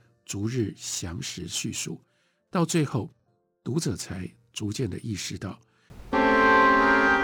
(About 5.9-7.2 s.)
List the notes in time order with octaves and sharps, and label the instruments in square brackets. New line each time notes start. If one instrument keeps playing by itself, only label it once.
[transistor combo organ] A3 C4 C#4 [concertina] G4 [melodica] A4 C5
[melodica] G#4 A#4 G5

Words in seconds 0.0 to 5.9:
逐日详实叙述，到最后，读者才逐渐的意识到，